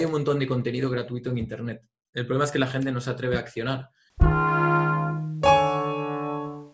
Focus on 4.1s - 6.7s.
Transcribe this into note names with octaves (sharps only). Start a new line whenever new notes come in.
C#2 D#3 F4
D3 C#5 G#5 C#6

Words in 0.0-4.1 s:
un montón de contenido gratuito en Internet El problema es que la gente no se atreve a accionar,